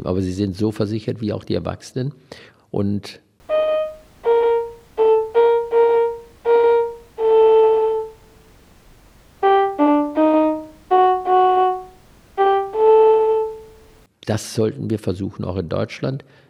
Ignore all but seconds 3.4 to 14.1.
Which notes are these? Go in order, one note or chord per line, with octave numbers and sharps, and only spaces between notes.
D#5
A#4
A4
A#4
A#4
A#4
A4
G4
D4
D#4
F#4
F#4
G4
A4